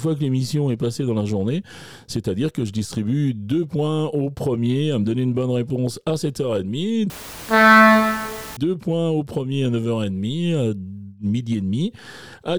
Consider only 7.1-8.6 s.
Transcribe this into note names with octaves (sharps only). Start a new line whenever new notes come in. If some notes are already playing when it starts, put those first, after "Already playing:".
A3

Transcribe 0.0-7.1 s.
fois que l'émission est passée dans la journée. C'est-à-dire que je distribue deux points au premier à me donner une bonne réponse à 7h30,